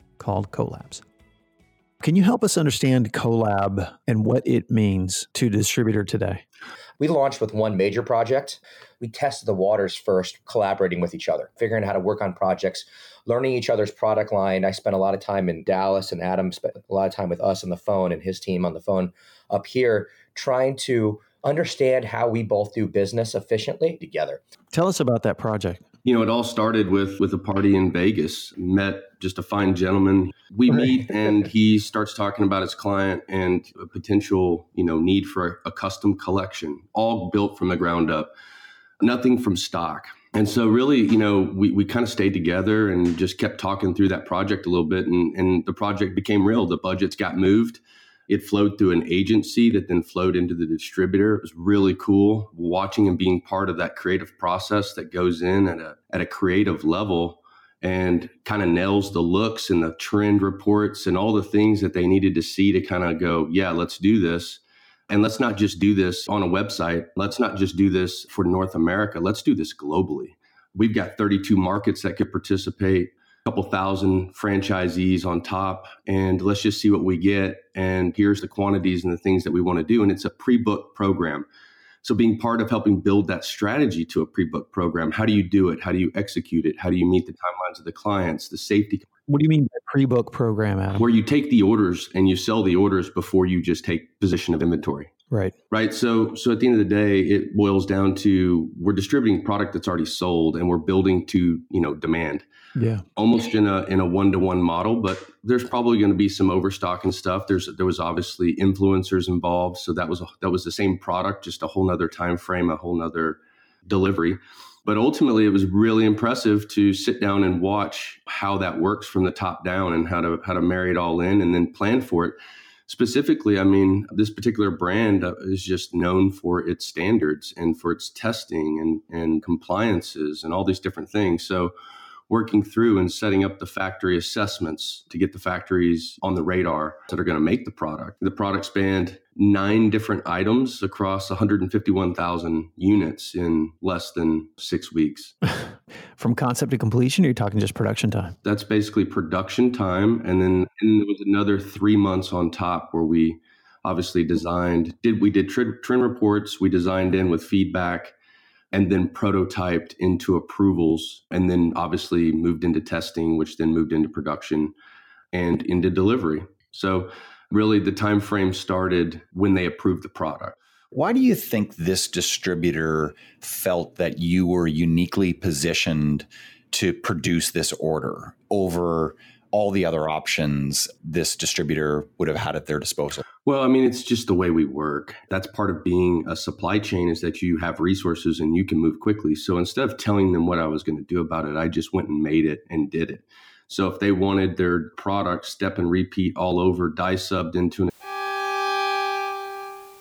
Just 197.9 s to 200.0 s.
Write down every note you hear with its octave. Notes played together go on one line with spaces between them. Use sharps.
G4 G#5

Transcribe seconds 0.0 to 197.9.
called CoLabs. Can you help us understand collab and what it means to distributor today? We launched with one major project. We tested the waters first, collaborating with each other, figuring out how to work on projects, learning each other's product line. I spent a lot of time in Dallas, and Adam spent a lot of time with us on the phone and his team on the phone up here, trying to understand how we both do business efficiently together. Tell us about that project. You know, it all started with with a party in Vegas. Met just a fine gentleman. We meet and he starts talking about his client and a potential, you know, need for a, a custom collection, all built from the ground up. Nothing from stock. And so really, you know, we, we kind of stayed together and just kept talking through that project a little bit and, and the project became real. The budgets got moved it flowed through an agency that then flowed into the distributor. It was really cool watching and being part of that creative process that goes in at a, at a creative level and kind of nails the looks and the trend reports and all the things that they needed to see to kind of go, yeah, let's do this. And let's not just do this on a website. Let's not just do this for North America. Let's do this globally. We've got 32 markets that could participate couple thousand franchisees on top and let's just see what we get and here's the quantities and the things that we want to do and it's a pre-book program. So being part of helping build that strategy to a pre-book program how do you do it? How do you execute it? How do you meet the timelines of the clients the safety what do you mean by pre-book program Adam? where you take the orders and you sell the orders before you just take position of inventory Right. Right. So so at the end of the day, it boils down to we're distributing product that's already sold and we're building to, you know, demand. Yeah. Almost in a in a one to one model, but there's probably going to be some overstock and stuff. There's there was obviously influencers involved. So that was a, that was the same product, just a whole nother time frame, a whole nother delivery. But ultimately it was really impressive to sit down and watch how that works from the top down and how to how to marry it all in and then plan for it specifically, I mean, this particular brand uh, is just known for its standards and for its testing and, and compliances and all these different things. So, working through and setting up the factory assessments to get the factories on the radar that are going to make the product. The product spanned nine different items across 151,000 units in less than six weeks. From concept to completion, or you're talking just production time? That's basically production time. And then and there was another three months on top where we obviously designed, did we did trend reports, we designed in with feedback and then prototyped into approvals and then obviously moved into testing which then moved into production and into delivery so really the time frame started when they approved the product why do you think this distributor felt that you were uniquely positioned to produce this order over all the other options this distributor would have had at their disposal? Well, I mean, it's just the way we work. That's part of being a supply chain is that you have resources and you can move quickly. So instead of telling them what I was going to do about it, I just went and made it and did it. So if they wanted their product step and repeat all over, die subbed into an